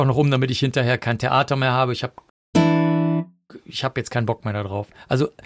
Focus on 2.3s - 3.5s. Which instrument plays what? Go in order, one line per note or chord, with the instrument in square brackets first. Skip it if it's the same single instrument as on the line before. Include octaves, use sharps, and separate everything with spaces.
[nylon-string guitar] E3 D4 E4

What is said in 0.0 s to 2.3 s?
noch um, damit ich hinterher kein Theater mehr habe. Ich habe